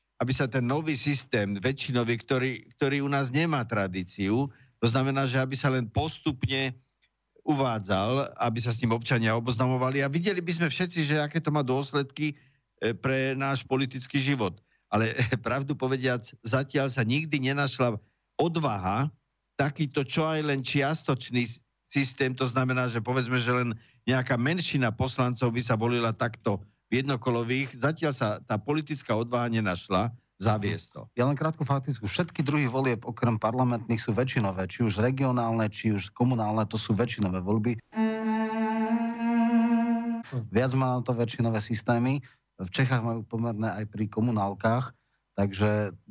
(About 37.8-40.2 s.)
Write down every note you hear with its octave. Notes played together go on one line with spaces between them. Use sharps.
A3
A3
A#3
A#3